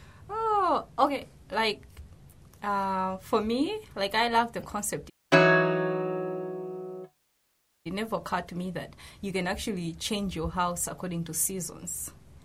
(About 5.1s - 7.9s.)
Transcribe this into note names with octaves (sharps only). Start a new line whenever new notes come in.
E3 F#3 D#4 F#4 C#5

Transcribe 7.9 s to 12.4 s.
It never occurred to me that you can actually change your house according to seasons.